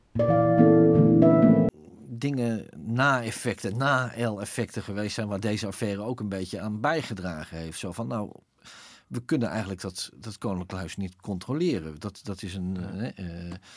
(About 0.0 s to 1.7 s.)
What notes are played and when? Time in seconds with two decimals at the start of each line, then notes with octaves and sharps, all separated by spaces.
0.15 A#2 D5
0.29 E3 F5
0.58 E3 A#3 B3 C#4 E4 A4
0.94 A#2 D3 E3 A3 D4
1.22 C#4 B4 E5
1.42 F3 A3 A#3 C4